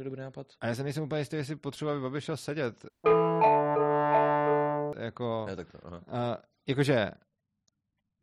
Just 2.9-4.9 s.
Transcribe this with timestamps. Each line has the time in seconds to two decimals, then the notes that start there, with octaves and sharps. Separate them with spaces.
3.05 E3 A4
3.41 D3 E5 A5
3.76 D3 A4
4.12 E5 A5
4.47 A4